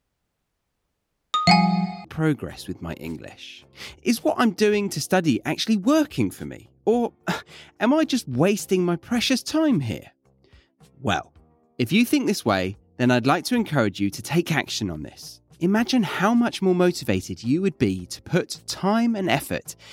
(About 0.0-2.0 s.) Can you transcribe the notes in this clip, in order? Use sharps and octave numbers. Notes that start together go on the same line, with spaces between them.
D#6
F3 G3 F5 F#5 G#5